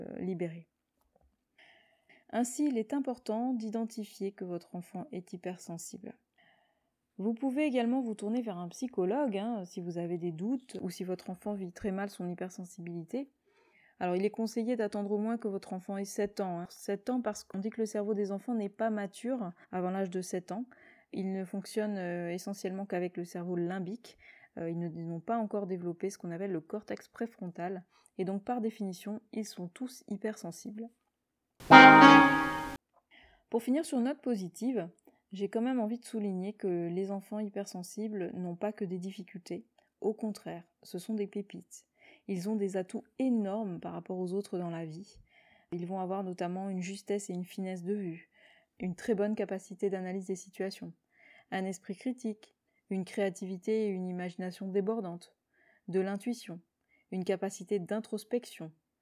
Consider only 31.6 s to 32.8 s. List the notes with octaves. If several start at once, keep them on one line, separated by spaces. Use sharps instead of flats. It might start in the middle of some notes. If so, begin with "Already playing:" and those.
D#3 G#3 C4 D#4 G4 A#4
C#4